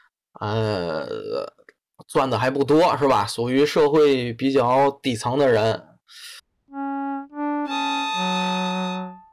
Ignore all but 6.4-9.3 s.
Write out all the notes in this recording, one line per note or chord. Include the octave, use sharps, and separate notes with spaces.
C#4
D4
C#4 A5 D#6
F#3